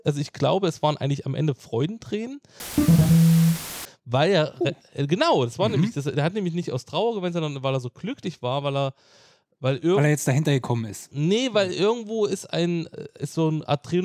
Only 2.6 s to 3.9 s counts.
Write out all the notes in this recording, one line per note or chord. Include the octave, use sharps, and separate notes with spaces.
D4
E3
D#3
E3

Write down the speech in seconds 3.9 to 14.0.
weil er, äh, genau, das war Mhm. nämlich, das, er hat nämlich nicht aus Trauer geweint, sondern weil er so glücklich war, weil er, weil Weil irgend, er jetzt dahinter gekommen ist. nee, weil irgendwo ist ein, äh, ist so ein